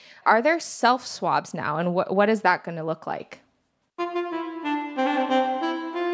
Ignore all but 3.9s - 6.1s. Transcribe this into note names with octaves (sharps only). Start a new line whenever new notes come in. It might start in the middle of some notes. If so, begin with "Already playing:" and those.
F4
F4
E4
D4
C4
D4
C4
C4
E4
F4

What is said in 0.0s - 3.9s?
are there self swabs now, and what what is that going to look like?